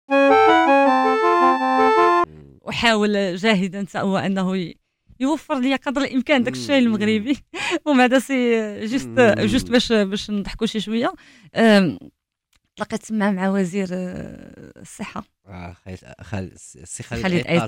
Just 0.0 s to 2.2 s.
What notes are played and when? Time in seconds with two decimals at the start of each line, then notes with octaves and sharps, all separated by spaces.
0.11 C#4 G#5
0.30 A4 G5
0.48 E4 F#5
0.67 C#4 G#5
0.86 C4 A5
1.05 A4
1.23 F4
1.41 C4
1.60 C4
1.78 A4
1.97 F4